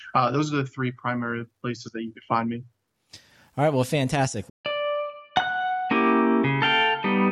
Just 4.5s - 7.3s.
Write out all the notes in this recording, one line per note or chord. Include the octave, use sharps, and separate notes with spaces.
D5
F#5 F#6
A#3 C#4 E4 G4
C#3
A4 F5 G5
G3 B3 D#4